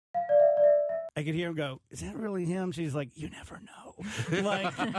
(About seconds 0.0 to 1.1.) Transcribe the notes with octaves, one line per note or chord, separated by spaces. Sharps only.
F5
D5
E5
D5
E5
E5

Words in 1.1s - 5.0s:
I could hear him go, Is that really him? She's like, You never know. Like,